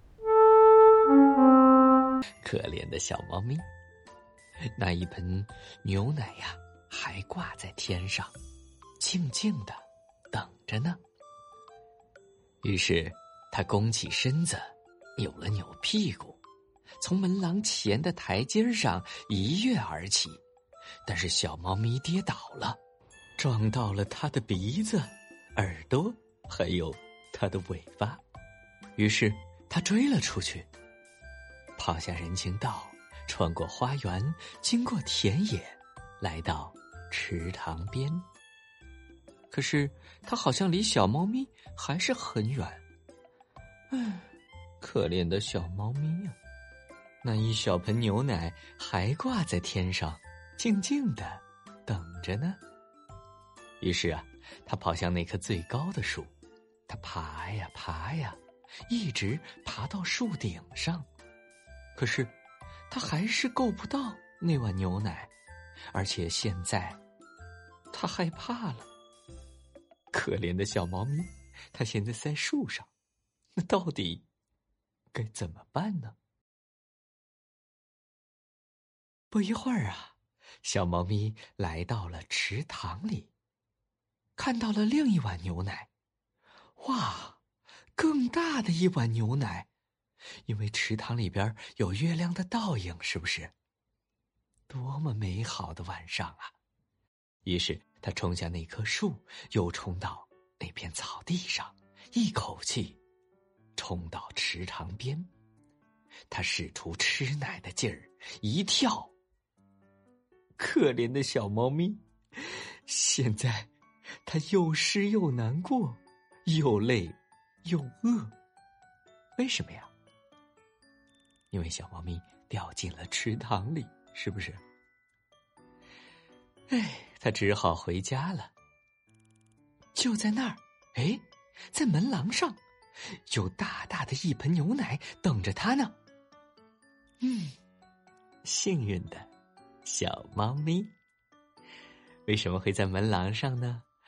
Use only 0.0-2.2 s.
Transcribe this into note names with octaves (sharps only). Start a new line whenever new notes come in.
A4
C#4
C4